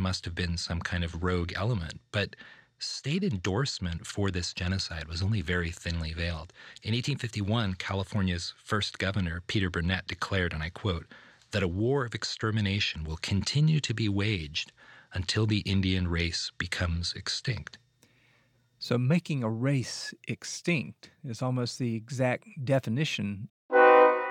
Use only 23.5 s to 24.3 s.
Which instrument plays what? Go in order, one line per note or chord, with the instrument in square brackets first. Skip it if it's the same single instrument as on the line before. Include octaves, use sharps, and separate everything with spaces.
[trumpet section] C4 D#4 F#4 B4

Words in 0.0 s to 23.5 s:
must have been some kind of rogue element, but state endorsement for this genocide was only very thinly veiled. In 1851, California's first governor, Peter Burnett, declared, and I quote, that a war of extermination will continue to be waged until the Indian race becomes extinct. So, making a race extinct is almost the exact definition